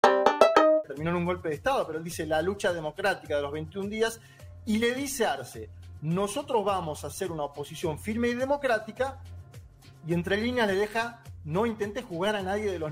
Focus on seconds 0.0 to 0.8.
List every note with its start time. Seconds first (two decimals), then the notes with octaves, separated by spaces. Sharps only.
0.04 G3 C4
0.26 D4
0.41 E5
0.56 D#4 D#5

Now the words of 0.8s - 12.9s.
terminó en un golpe de Estado, pero él dice la lucha democrática de los 21 días y le dice a Arce, nosotros vamos a hacer una oposición firme y democrática y entre líneas le deja no intente jugar a nadie de los